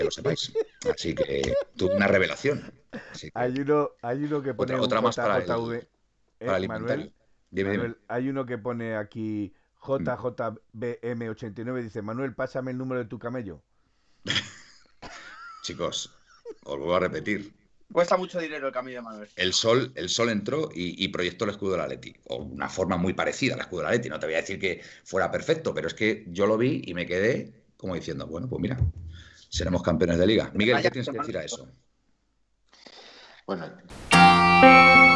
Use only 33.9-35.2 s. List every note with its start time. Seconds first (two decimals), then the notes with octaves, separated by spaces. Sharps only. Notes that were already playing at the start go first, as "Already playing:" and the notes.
34.12 F2 G4 F5 A#5
34.63 C4 C#6 E6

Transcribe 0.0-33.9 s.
lo sepáis. Así que tuve una revelación. hay, uno, hay uno que pone otra, más para el, eh, hay uno que pone aquí JJBM89, dice, Manuel, pásame el número de tu camello. Chicos, os vuelvo a repetir, Cuesta mucho dinero el camino de Manuel. El sol, el sol entró y, y proyectó el escudo del Atleti. O una forma muy parecida al escudo del Atleti. No te voy a decir que fuera perfecto, pero es que yo lo vi y me quedé como diciendo, bueno, pues mira, seremos campeones de liga. Miguel, ¿qué tienes que decir a eso? Bueno,